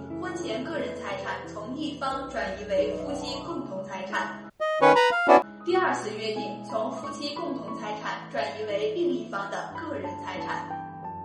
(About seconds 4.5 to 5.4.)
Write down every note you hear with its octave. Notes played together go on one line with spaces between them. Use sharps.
D#5
D#3 C#4 B4 C#5
B4 A#5 B5
F5
B3 C#4 D4 E4 F#4